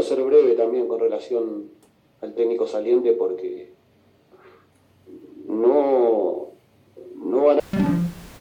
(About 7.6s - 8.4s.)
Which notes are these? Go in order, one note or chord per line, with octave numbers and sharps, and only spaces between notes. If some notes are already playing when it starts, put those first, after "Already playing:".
G3
D4
F3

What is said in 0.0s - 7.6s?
ser breve también con relación al técnico saliente porque no, no van